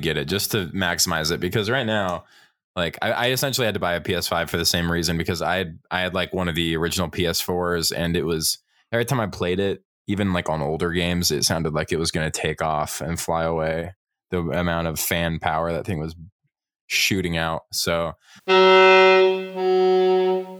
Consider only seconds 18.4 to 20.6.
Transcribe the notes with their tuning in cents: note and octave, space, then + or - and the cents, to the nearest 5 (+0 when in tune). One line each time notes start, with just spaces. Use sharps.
F#3 +30
F#3 +5